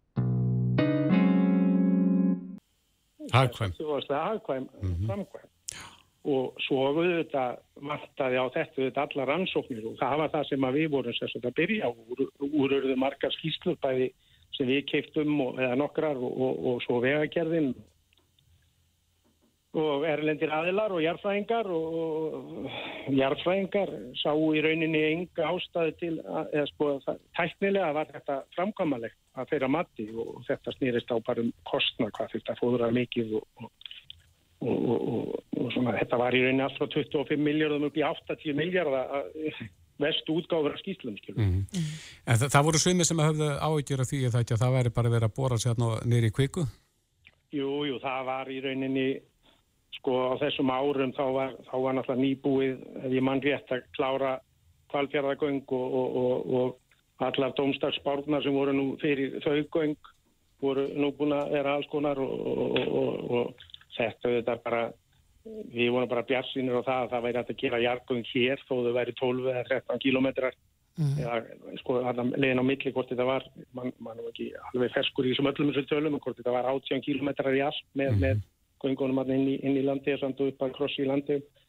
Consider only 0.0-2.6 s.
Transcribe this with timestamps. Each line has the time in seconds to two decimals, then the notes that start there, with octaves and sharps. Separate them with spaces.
0.17 B1
0.78 C#3 D4 D#4 B4 D#5
1.10 F#3 G#3 C4 C#4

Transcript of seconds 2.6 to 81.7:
hagkvæm. Hagkvæm mm -hmm. framkvæm. Og svo auðvitað vantaði á þetta auðvitað alla rannsóknir og það var það sem við vorum sérstaklega að byrja úr, úr auðvitað margar skýslur bæði sem við keiptum og, eða nokkrar og, og, og svo vegagerðin og erlendir aðilar og jarfræðingar og jarfræðingar sá í rauninni enga ástæði til að, eða sko tæknilega var þetta framkvæmalegt að þeirra mati og þetta snýrist á bara um kostna hvað þetta fóður að mikið og og svona þetta var í rauninni allt frá 25 miljardum upp í 80 miljardar vestu útgáður af skýslum mm -hmm. En það, það voru svimi sem hafði áhyggjur af því að það, væri bara verið að bóra sér nýri kviku? Jú, jú, það var í rauninni sko á þessum árum þá var, þá var náttúrulega nýbúið ef ég mann rétt að klára kvalfjörðagöng og, og, og, og allar domstagsbárnar sem voru nú fyrir þau göng voru nú búin að vera alls konar og þetta þetta bara við vorum bara bjarsinir á það að það væri að gera jargung hér þó þau væri 12 eða 13 kilómetrar mm. eða sko legin á milli hvort þetta var mann man var ekki alveg ferskur í þessum öllum þessum tölum hvort þetta var 18 kilómetrar í allt með, mm. með göngunum inn í, inn í landi og samt upp að krossi í landi